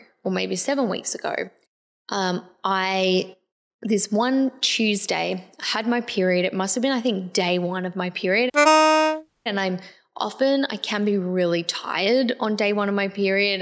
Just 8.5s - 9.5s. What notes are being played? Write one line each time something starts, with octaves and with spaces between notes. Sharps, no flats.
D4
D#4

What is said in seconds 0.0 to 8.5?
or maybe seven weeks ago, um, I this one Tuesday had my period. It must have been, I think, day one of my period.